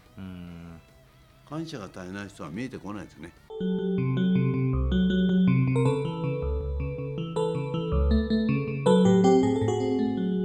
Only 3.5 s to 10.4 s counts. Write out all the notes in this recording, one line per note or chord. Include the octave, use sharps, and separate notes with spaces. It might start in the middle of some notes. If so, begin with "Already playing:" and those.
Already playing: G4 A4
F#3
F#3
C3
F#3
C3
C3
C2
F#3
F#3
F#3
C3
C3
A#4
C#3 A4 B4
E3
C#3
C#2
C#2
C#3
C#3
E3
E3 A4 B4
C#3
E3
C#2
A3
A3
C#3
C#3
F#3 A4 B4
A2 G4
C4 G4
A2 G#4
A4
A2
F#4 G#4
C4
A3
F#3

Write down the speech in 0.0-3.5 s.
うん感謝が足りない人は見えてこないですね。